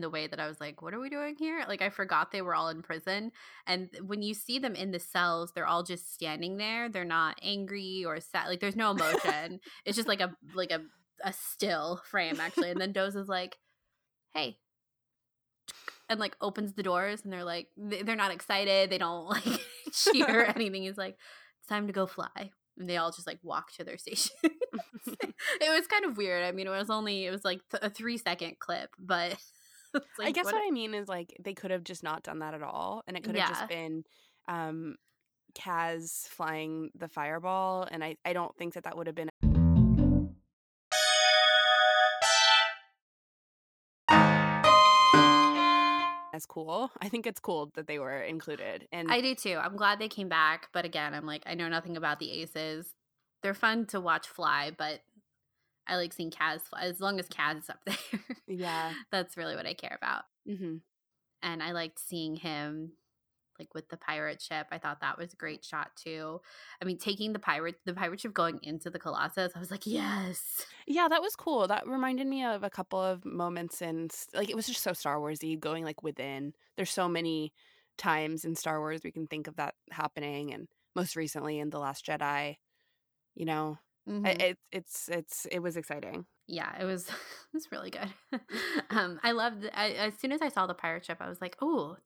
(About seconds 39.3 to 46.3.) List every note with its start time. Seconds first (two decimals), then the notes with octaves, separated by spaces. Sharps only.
39.43 F#1 D2
39.55 E2
39.76 A#1 B2 F3 A3
39.97 F1 F#3 B3 D4
40.92 D#5 F#5 G#6 A6
42.22 E5 G5 A5 F#6
44.09 D#2 G#2 A#5
44.64 D#5 C6 D#6
45.13 D3
45.54 F4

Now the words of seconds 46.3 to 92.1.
as cool. I think it's cool that they were included, and i do too. I'm glad they came back but again i'm like i know nothing about the aces they're fun to watch fly but i like seeing kaz fly as long as kaz is up there yeah, that's really what i care about hmm and I liked seeing him like with the pirate ship. I thought that was a great shot too. I mean, taking the pirate the pirate ship going into the Colossus, I was like, yes. yeah, that was cool. That reminded me of a couple of moments in like it was just so Star Warsy, going like within. There's so many times in Star Wars we can think of that happening, and most recently in the Last Jedi. You know, Mhm. I- it, it's it's it was exciting. yeah, it was it was really good. um, I loved I, as soon as I saw the pirate ship, I was like, oh,